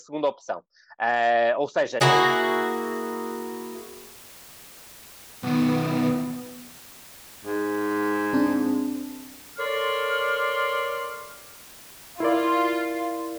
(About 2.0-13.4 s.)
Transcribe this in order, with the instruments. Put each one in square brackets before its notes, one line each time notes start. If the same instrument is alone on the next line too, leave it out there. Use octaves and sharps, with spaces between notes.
[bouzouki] A#3 E4 F#4 G#4
[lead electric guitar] B1 D#3 [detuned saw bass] B3
[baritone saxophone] G#2
[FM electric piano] C4 D4 A5
[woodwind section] A4 A#4 C#5 D5 C6 F6
[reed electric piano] E4 A#4 D5 [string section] F4